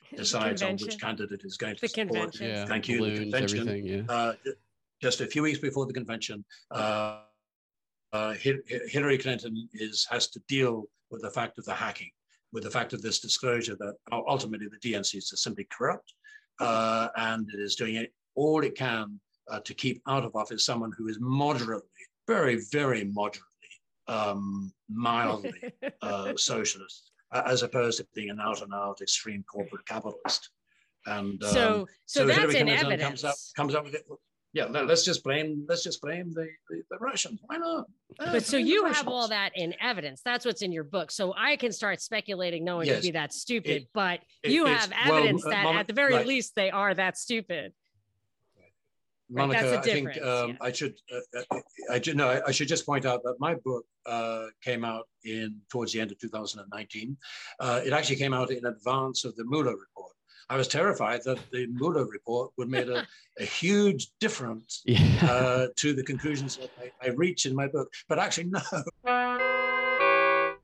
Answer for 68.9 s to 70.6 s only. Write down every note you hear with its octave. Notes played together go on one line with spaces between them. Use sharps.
B3
B3 G#4 C5
E3 G4 B4 C#5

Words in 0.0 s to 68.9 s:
decides on which candidate is going to the support. Convention. Yeah, Thank you. Balloons, the convention. Yeah. Uh, just a few weeks before the convention, uh, uh, Hillary Clinton is has to deal with the fact of the hacking. with the fact of this disclosure that ultimately the DNC is just simply corrupt uh, and it is doing it all it can uh, to keep out of office someone who is moderately, very, very moderately, um, mildly uh, socialist, as opposed to being an out and out extreme corporate capitalist. And um, so, so, so that's in evidence. Comes up, comes up with it yeah, let's just blame let's just blame the, the, the Russians. Why not? but so you have all that in evidence. That's what's in your book. So I can start speculating no one yes. could be that stupid, it, but it, you have evidence well, uh, that at the very right. least they are that stupid. Right, Monica, I think um, yeah. I should uh, uh I should no I should just point out that my book uh, came out in towards the end of 2019. Uh, it actually came out in advance of the Mueller report. I was terrified that the Mueller report would make a, a huge difference yeah. uh, to the conclusions that I, I reach in my book. But actually, no.